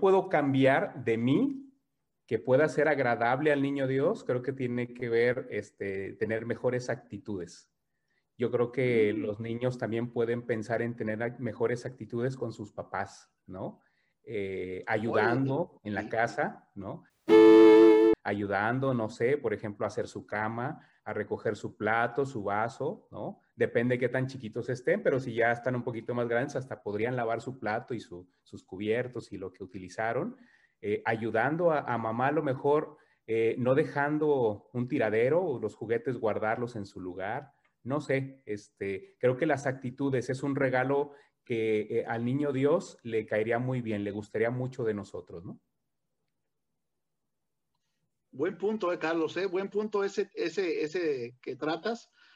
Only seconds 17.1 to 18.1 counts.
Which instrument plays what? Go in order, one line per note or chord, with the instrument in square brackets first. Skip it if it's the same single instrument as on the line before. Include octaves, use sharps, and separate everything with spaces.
[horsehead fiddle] E4 A4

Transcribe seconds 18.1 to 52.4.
Ayudando, no sé, por ejemplo, a hacer su cama, a recoger su plato, su vaso, ¿no? Depende de qué tan chiquitos estén, pero si ya están un poquito más grandes, hasta podrían lavar su plato y sus cubiertos y lo que utilizaron, eh, ayudando a, mamá a lo mejor, eh, no dejando un tiradero o los juguetes guardarlos en su lugar. No sé, este, creo que las actitudes es un regalo que eh, al niño Dios le caería muy bien, le gustaría mucho de nosotros, ¿no? Buen punto, eh, Carlos, eh, buen punto ese, ese, ese que tratas.